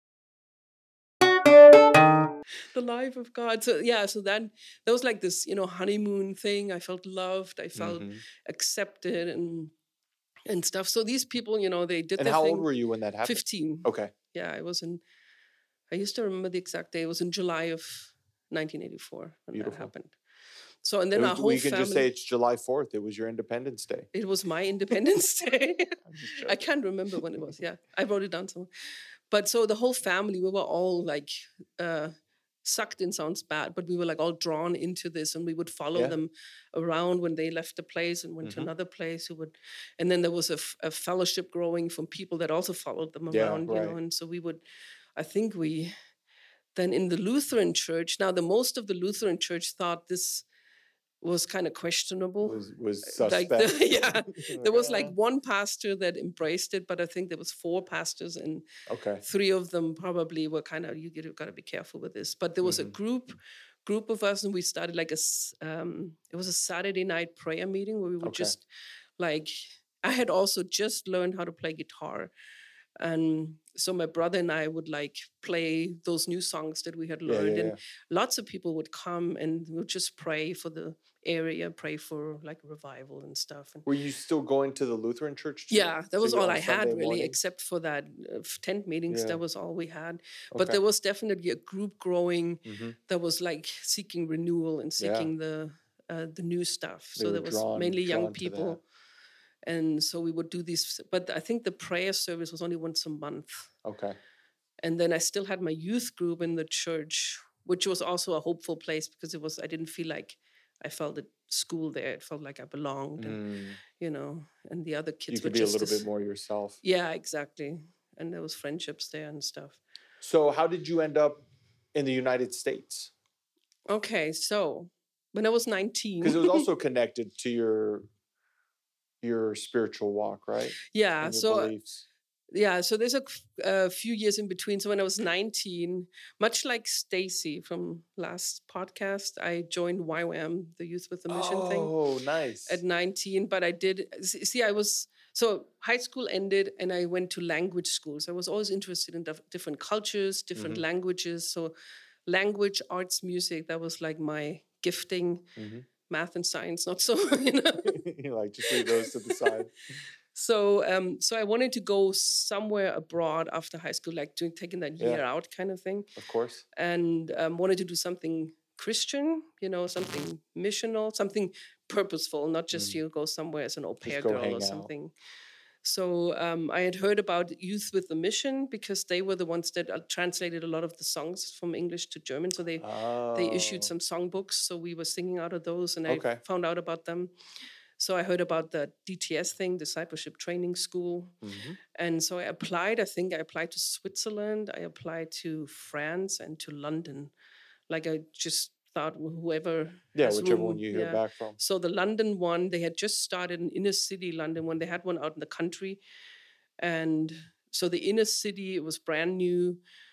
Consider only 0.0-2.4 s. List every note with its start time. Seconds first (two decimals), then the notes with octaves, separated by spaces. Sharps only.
1.21 F#4
1.46 D4
1.73 A4
1.94 D#3